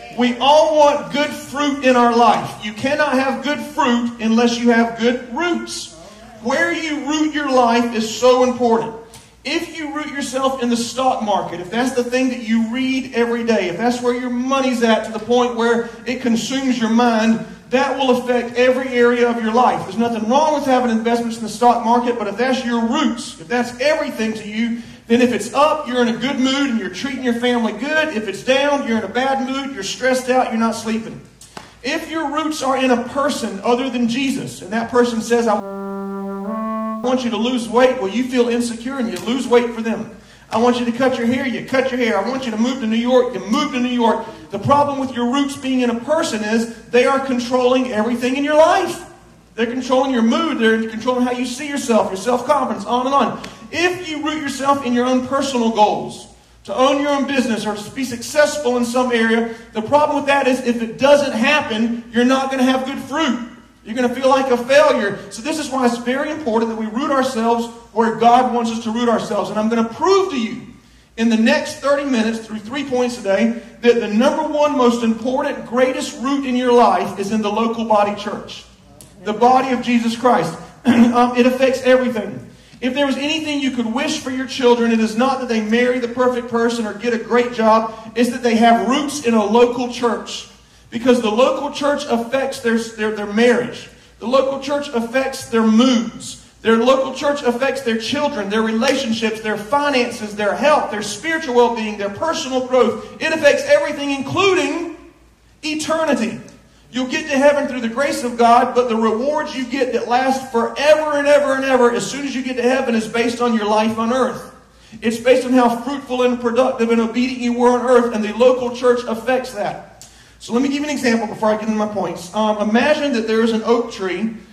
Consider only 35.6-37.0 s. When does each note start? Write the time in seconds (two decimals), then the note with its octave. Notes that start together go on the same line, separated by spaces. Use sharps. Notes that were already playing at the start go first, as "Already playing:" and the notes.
Already playing: G3
36.47 A3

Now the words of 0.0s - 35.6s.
We all want good fruit in our life. You cannot have good fruit unless you have good roots. Where you root your life is so important. If you root yourself in the stock market, if that's the thing that you read every day, if that's where your money's at to the point where it consumes your mind, that will affect every area of your life. There's nothing wrong with having investments in the stock market, but if that's your roots, if that's everything to you, then if it's up, you're in a good mood and you're treating your family good. If it's down, you're in a bad mood, you're stressed out, you're not sleeping. If your roots are in a person other than Jesus, and that person says, I